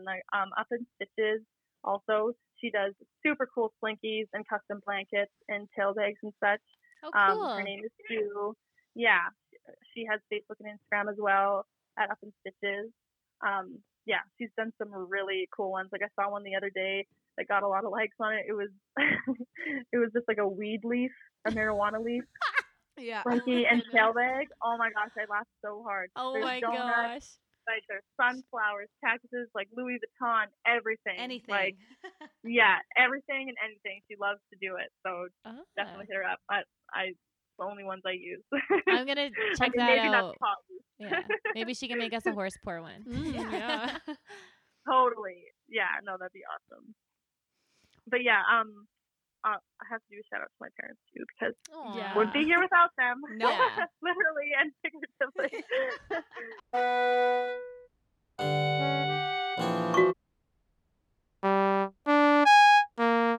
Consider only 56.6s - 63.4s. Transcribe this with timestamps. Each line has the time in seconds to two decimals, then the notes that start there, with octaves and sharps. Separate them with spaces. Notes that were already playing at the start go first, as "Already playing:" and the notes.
56.74 B3 B4
58.39 G2 D3 F#5
58.79 C#4
59.08 G4
59.58 A#1 E3 F3 C4 C#5
59.94 F#4 C#6
61.44 G3
62.08 D4
62.46 G#5
62.99 A#3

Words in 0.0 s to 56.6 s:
Like um, up in stitches, also she does super cool slinkies and custom blankets and tail bags and such. Oh, Um, cool. her name is Sue. Yeah, she has Facebook and Instagram as well at Up and Stitches. Um, yeah, she's done some really cool ones. Like I saw one the other day that got a lot of likes on it. It was it was just like a weed leaf, a marijuana leaf, Yeah. slinky and goodness. tail bag. Oh my gosh, I laughed so hard. oh There's my donuts, gosh. Like there's sunflowers, cactuses, like Louis Vuitton, everything. Anything. Like yeah, everything and anything. She loves to do it. So Ah. definitely hit her up. I, I the only ones I use. I'm gonna I check mean, that maybe out. not. Yeah, maybe she can make us a Horse Poor one. Mm, yeah. Totally. Yeah, no, that'd be awesome. But yeah, um, uh, I have to do a shout out to my parents too because Yeah. wouldn't be here without them. No. Yeah. literally and figuratively.